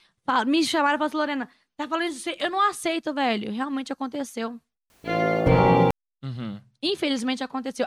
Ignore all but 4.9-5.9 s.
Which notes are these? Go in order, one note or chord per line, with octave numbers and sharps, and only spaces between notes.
A1 F4
B2 F3 F#3 C#4 G4 A#4 C5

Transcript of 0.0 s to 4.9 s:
falam- me chamaram e falaram assim, Lorena, tá falando isso, eu não aceito, velho. Realmente aconteceu.